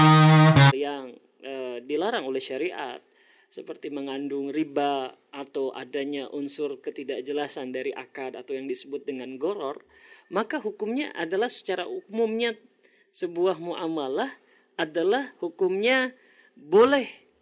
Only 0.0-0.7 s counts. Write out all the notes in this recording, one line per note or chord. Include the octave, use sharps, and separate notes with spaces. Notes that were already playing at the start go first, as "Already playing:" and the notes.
Already playing: D#3
C#3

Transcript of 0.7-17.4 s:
yang e, dilarang oleh syariat, seperti mengandung riba atau adanya unsur ketidakjelasan dari akad atau yang disebut dengan goror, maka hukumnya adalah secara umumnya sebuah muamalah adalah hukumnya boleh,